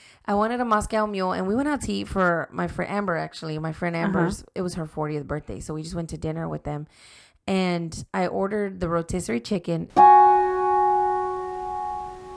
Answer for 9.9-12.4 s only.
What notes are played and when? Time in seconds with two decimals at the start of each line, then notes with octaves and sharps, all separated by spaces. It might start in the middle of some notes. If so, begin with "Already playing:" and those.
9.96 F#4 G#5